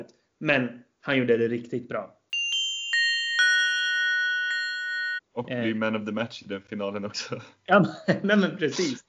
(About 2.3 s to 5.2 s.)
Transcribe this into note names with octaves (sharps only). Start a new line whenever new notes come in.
F7
G7
A#6
F#6
A#6